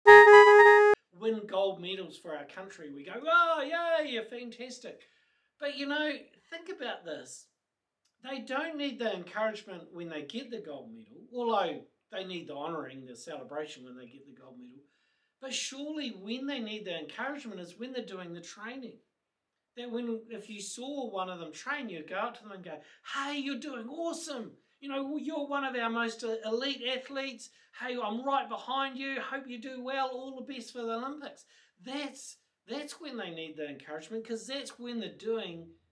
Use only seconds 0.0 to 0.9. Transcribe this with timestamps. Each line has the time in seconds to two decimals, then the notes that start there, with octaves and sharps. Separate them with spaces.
0.07 G#4 A#5
0.26 G#4
0.33 B5
0.46 G#4
0.59 A#5
0.65 G#4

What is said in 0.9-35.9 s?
win gold medals for our country. We go, oh, yeah, you're fantastic. But, you know, think about this. They don't need the encouragement when they get the gold medal, although they need the honouring, the celebration when they get the gold medal. But surely when they need the encouragement is when they're doing the training. That when if you saw one of them train, you'd go up to them and go, Hey, you're doing awesome. You know, you're one of our most uh, elite athletes. Hey, I'm right behind you. Hope you do well. All the best for the Olympics. That's that's when they need the encouragement because that's when they're doing